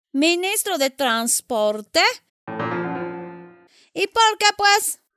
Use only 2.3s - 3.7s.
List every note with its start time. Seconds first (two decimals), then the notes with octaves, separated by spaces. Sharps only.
2.48 A2
2.59 A#2
2.71 F3
2.83 F#2
2.95 F3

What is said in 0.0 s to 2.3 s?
¿Ministro de Transporte?